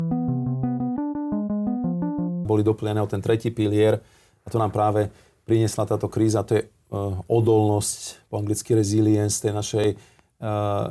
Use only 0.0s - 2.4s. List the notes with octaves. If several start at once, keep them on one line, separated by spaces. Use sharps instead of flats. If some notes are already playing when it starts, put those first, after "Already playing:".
Already playing: E3
B3
C3
C3
B3
B3
D4
D4
G#3
G#3
B3
F3
D4
F3